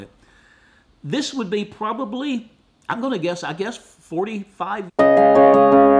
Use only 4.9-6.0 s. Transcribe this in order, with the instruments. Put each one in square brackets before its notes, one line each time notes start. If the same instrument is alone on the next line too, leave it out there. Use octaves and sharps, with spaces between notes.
[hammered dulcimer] C#3 D#5
G#3 F5
C#3 C#5
G#3 D#5
C#3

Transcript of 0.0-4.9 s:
it. This would be probably, I'm going to guess, I guess 45